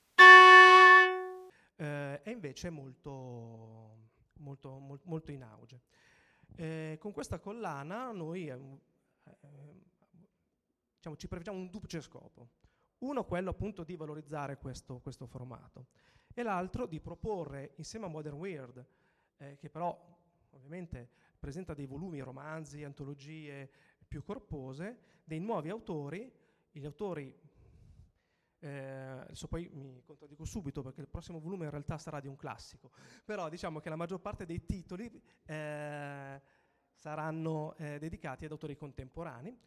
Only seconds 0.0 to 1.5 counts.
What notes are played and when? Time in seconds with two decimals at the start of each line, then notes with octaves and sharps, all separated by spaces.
0.19 F#4 C#6 A6